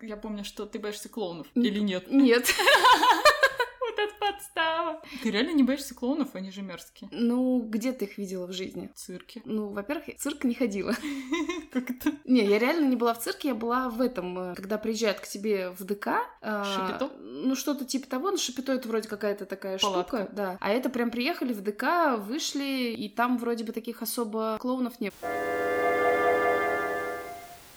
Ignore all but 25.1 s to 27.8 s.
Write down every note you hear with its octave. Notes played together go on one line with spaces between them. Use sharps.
E2 G2 F4 G4 F5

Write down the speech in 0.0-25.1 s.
Я помню, что ты боишься клоунов. Или нет? Нет. Вот это подстава. Ты реально не боишься клоунов? Они же мерзкие. Ну, где ты их видела в жизни? В цирке. Ну, во-первых, в цирк не ходила. Как это? Не, я реально не была в цирке, я была в этом, э, когда приезжают к тебе в ДК. э, Шапито? Ну, что-то типа того. Ну, шапито это вроде какая-то такая штука. Да. А это прям приехали в ДК, вышли, и там вроде бы таких особо клоунов не